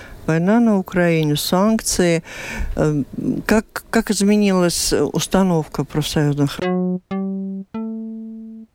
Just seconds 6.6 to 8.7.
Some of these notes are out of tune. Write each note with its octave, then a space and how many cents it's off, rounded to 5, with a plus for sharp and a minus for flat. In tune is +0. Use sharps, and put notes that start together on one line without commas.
F#3 -30
G3 -25
A3 +20